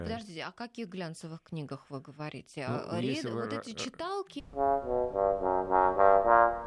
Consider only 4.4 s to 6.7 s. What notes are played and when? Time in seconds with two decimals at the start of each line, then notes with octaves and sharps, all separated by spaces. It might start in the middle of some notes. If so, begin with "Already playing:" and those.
4.56 C#3
4.85 B2
5.13 G2
5.41 F#2
5.69 F#2
5.97 G2
6.25 A#2